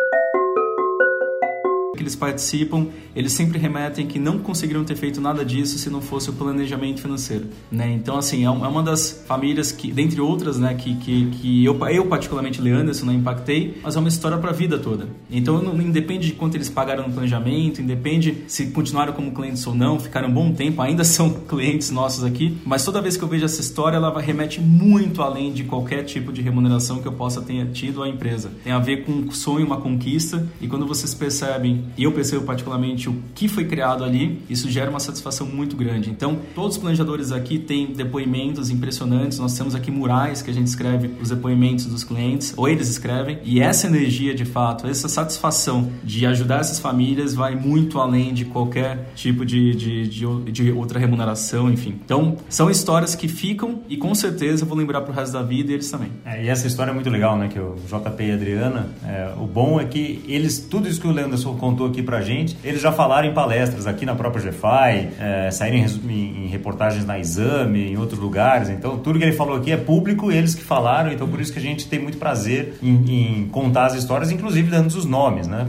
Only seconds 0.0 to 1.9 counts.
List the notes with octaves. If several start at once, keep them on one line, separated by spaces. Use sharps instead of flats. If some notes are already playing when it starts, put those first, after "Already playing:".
Already playing: C5
E5
F#4
A4
F#4
C5
C5
F5
F#4